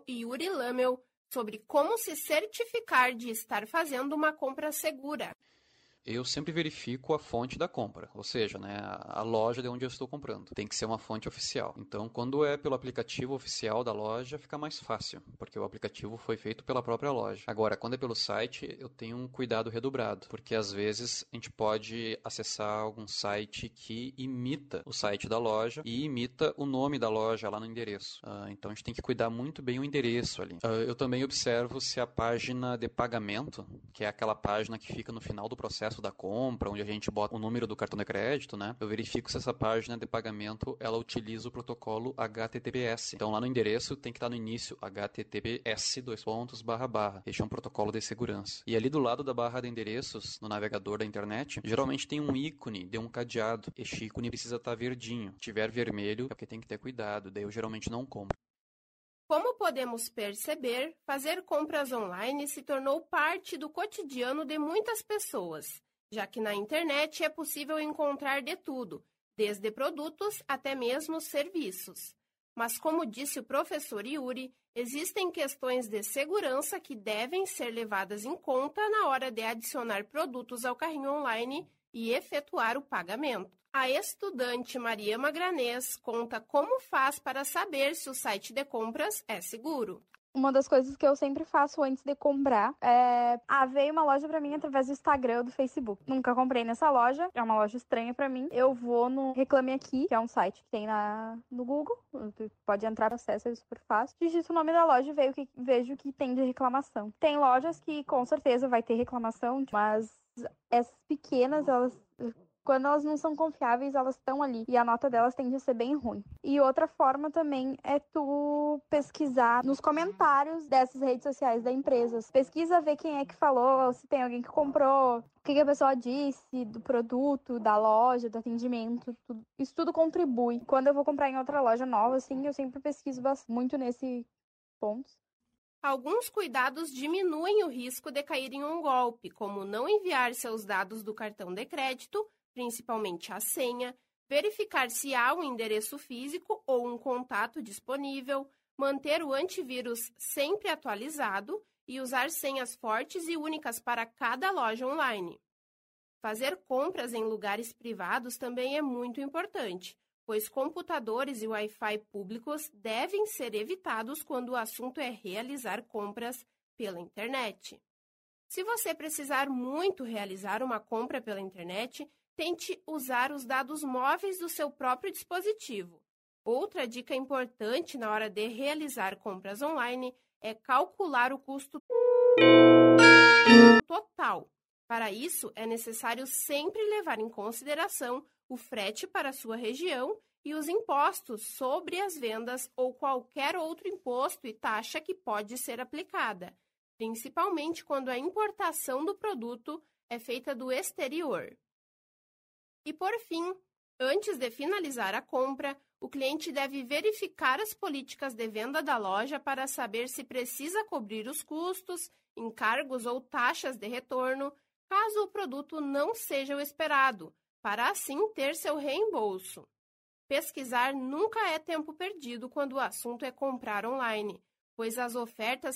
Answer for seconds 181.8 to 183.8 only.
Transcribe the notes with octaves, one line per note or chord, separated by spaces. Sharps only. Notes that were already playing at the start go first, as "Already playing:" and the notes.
A#4 B4
B2 E4 A4 C5
A#4 F6 G#6
A2 C3 A#3 A4 A#5 A6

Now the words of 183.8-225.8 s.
total. Para isso, é necessário sempre levar em consideração o frete para a sua região e os impostos sobre as vendas ou qualquer outro imposto e taxa que pode ser aplicada, principalmente quando a importação do produto é feita do exterior. E por fim, Antes de finalizar a compra, o cliente deve verificar as políticas de venda da loja para saber se precisa cobrir os custos, encargos ou taxas de retorno, caso o produto não seja o esperado, para assim ter seu reembolso. Pesquisar nunca é tempo perdido quando o assunto é comprar online, pois as ofertas